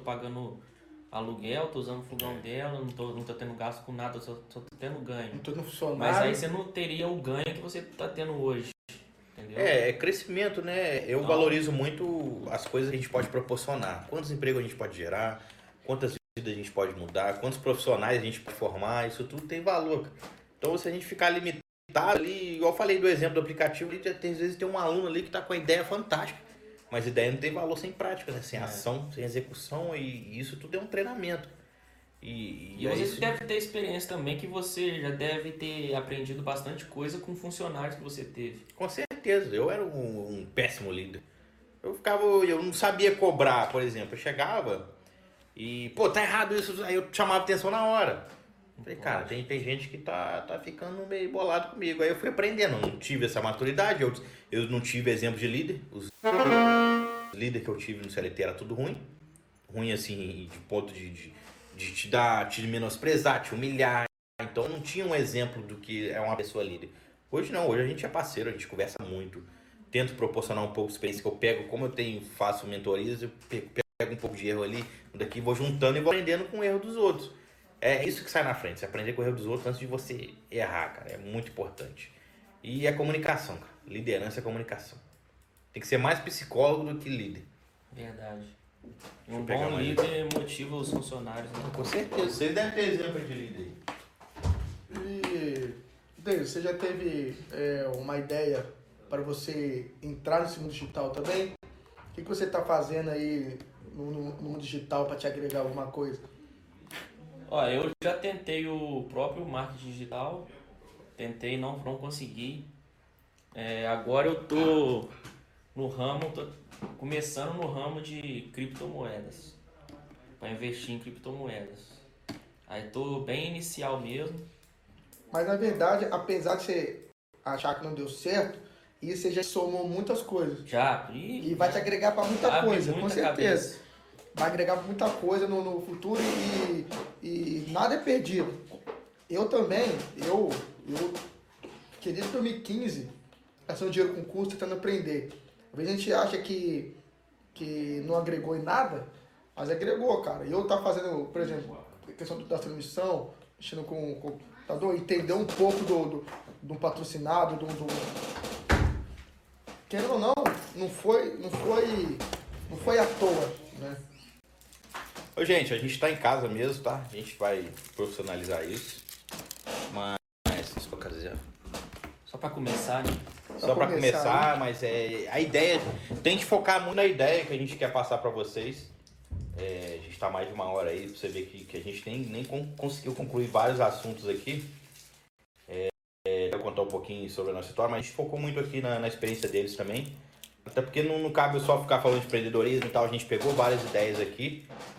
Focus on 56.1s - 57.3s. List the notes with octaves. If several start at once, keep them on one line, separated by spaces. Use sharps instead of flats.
A3
F#3
C4
C#3
A#3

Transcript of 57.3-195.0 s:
líderes que eu tive no CLT era tudo ruim. Ruim assim, de ponto de, de, de te dar, te menosprezar, te humilhar. Então não tinha um exemplo do que é uma pessoa líder. Hoje não, hoje a gente é parceiro, a gente conversa muito. Tento proporcionar um pouco de experiência que eu pego, como eu tenho, faço mentorias, eu pego, pego um pouco de erro ali, daqui vou juntando e vou aprendendo com o erro dos outros. É isso que sai na frente, você aprender com o erro dos outros antes de você errar, cara. É muito importante. E a comunicação, cara. Liderança é comunicação. Tem que ser mais psicólogo do que líder. Verdade. Um bom líder motiva os funcionários. Né? Com certeza. Você deve ter exemplo de líder. E, Deus, você já teve é, uma ideia para você entrar nesse mundo digital também? O que, que você está fazendo aí no, no, no mundo digital para te agregar alguma coisa? Ó, eu já tentei o próprio marketing digital, tentei, não, não consegui. É, agora eu tô no ramo, tô começando no ramo de criptomoedas, para investir em criptomoedas. Aí tô bem inicial mesmo. Mas na verdade, apesar de você achar que não deu certo, isso você já somou muitas coisas. Já. E, e vai te agregar para muita coisa, muita com certeza. Cabeça. Vai agregar muita coisa no, no futuro e e nada é perdido. Eu também, eu, eu queria 2015, gastando dinheiro com curso, tentando aprender. Às vezes a gente acha que, que não agregou em nada, mas agregou, cara. E eu tá fazendo, por exemplo, a questão da transmissão, mexendo com o computador, entender um pouco do, do, do patrocinado, do, do. Querendo ou não, não foi, não foi, não foi à toa, né? Ô, gente, a gente tá em casa mesmo, tá? A gente vai profissionalizar isso. Mas, dizer... Só pra começar, né? Só, Só pra começar, começar né? mas é a ideia. Tem que focar muito na ideia que a gente quer passar pra vocês. É, a gente tá mais de uma hora aí, pra você ver que, que a gente nem, nem conseguiu concluir vários assuntos aqui. É, é, vou contar um pouquinho sobre a nossa história, mas a gente focou muito aqui na, na experiência deles também. Até porque não, não cabe só ficar falando de empreendedorismo e tal, a gente pegou várias ideias aqui.